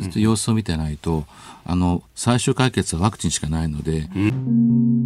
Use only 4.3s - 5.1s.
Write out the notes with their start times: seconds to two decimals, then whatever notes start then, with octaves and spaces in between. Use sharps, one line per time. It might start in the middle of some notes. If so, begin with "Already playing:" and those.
Already playing: C3
4.47 A#3
4.69 C3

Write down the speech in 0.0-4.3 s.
え様子を見てないとあの最終解決はワクチンしかないので